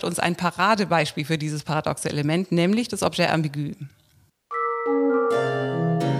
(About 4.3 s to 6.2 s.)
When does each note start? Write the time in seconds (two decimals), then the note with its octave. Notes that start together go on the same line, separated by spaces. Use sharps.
4.51 A#4 D6 E6 B6
4.86 C#4 A#4 G#5
5.10 C4 D6 F6
5.30 C3 G#4 D5 F5
5.71 E3
6.00 C#3 E3 G3 A#3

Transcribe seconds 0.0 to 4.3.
uns ein Paradebeispiel für dieses paradoxe Element, nämlich das Objet ambigu.